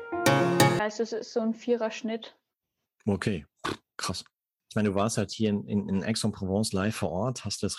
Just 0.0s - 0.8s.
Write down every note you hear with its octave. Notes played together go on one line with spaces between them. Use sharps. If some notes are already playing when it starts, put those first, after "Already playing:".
Already playing: A#4
F4
C#3
F3
C#3